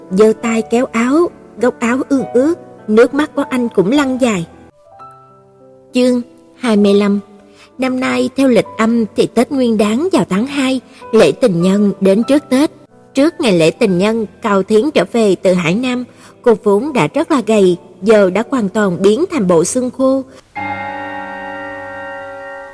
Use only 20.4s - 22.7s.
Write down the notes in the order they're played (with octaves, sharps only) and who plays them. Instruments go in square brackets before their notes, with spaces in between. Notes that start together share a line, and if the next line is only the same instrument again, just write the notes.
[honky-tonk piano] G2 G#5 C7 [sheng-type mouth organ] C#4 G4 A#5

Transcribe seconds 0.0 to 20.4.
giơ tay kéo áo, góc áo ương ướt, nước mắt của anh cũng lăn dài. Chương 25 Năm nay theo lịch âm thì Tết Nguyên Đán vào tháng 2, lễ tình nhân đến trước Tết. Trước ngày lễ tình nhân, Cao Thiến trở về từ Hải Nam, cô vốn đã rất là gầy, giờ đã hoàn toàn biến thành bộ xương khô,